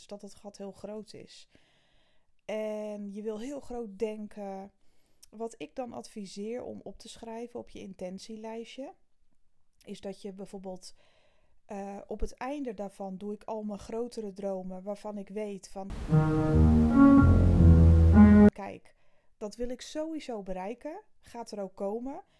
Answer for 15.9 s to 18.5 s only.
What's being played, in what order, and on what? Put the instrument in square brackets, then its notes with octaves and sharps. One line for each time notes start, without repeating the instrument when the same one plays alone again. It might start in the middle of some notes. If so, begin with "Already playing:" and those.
[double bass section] D#3
D#2
C#4
F1
E2
G#3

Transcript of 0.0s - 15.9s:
Dus dat het gat heel groot is. En je wil heel groot denken wat ik dan adviseer om op te schrijven op je intentielijstje, is dat je bijvoorbeeld uh, op het einde daarvan doe ik al mijn grotere dromen waarvan ik weet van